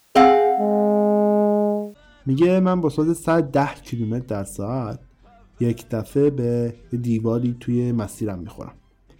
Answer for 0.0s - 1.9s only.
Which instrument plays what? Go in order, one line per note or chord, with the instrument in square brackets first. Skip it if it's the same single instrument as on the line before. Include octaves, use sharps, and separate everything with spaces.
[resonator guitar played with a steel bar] C4 F5 F#5 [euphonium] G#4
[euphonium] G#3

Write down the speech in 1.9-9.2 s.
میگه من با سرعت 110 کیلومتر در ساعت یک دفعه به دیواری توی مسیرم می‌خورم.